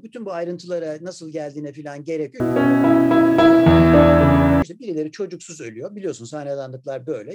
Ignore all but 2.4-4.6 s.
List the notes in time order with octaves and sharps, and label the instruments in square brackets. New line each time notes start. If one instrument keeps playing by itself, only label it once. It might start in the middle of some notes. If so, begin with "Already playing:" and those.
Already playing: [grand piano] B2 E4
C#4
E4
E4
E4
E2
D4
C#3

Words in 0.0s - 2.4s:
Bütün bu ayrıntılara nasıl geldiğine falan gerekiyor.